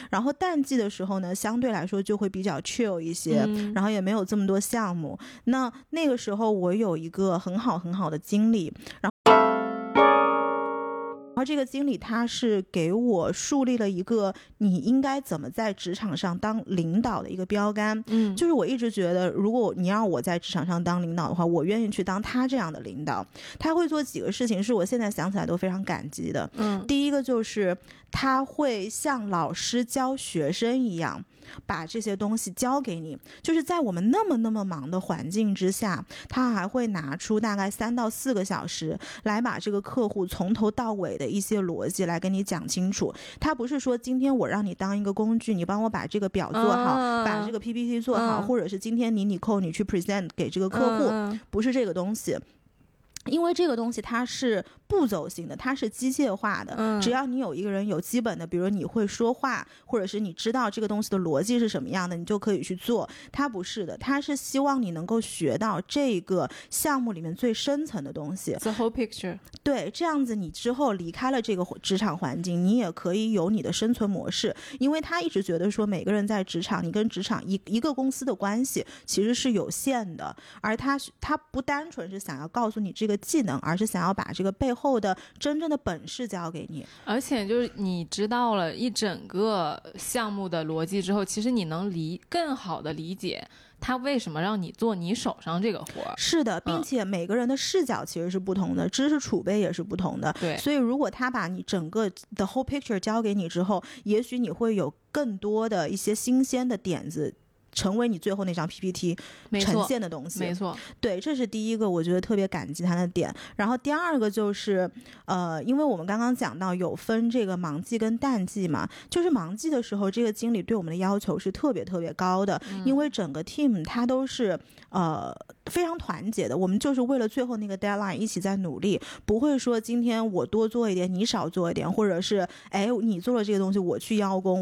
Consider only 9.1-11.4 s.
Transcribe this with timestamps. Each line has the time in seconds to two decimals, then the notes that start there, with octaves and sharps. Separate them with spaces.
9.26 G3 A3 C4 A4 E5 F5
9.95 C#4 G#4 A#4 D5 C#6